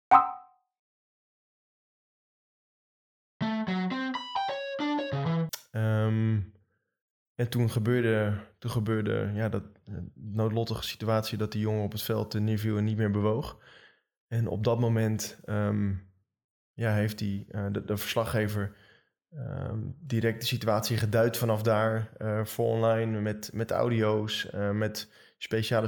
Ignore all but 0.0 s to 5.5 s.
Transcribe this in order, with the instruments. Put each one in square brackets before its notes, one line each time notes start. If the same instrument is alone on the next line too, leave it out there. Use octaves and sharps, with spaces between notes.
[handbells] F#5 G5 A#5 C6 D#6 E6
[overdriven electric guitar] A3
F#3
C4
B5
G5
C#5
D4
C#5
C#3
E3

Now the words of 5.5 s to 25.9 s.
Ehm, en toen gebeurde, toen gebeurde ja, dat eh, noodlottige situatie dat die jongen op het veld de neerviel en niet meer bewoog. En op dat moment ehm, ja, heeft die, eh, de, de verslaggever ehm, direct de situatie geduid vanaf daar eh, voor online met, met audio's, met speciale